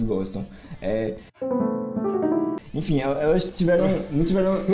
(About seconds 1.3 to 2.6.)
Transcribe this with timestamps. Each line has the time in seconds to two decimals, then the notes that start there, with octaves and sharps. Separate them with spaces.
1.42 C4
1.51 B3
1.60 A3
1.96 A3
2.04 G4
2.14 F#4
2.22 D#4
2.32 E4